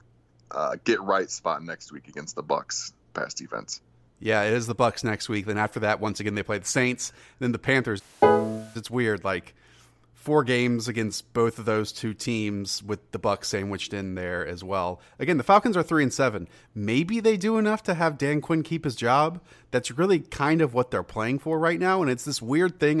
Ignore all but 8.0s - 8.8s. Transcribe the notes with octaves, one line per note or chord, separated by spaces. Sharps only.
A2 G#4 B4